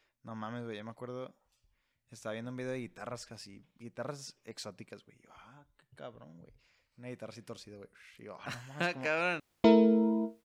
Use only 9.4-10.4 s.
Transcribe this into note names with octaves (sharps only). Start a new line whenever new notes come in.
A3 E4 A#4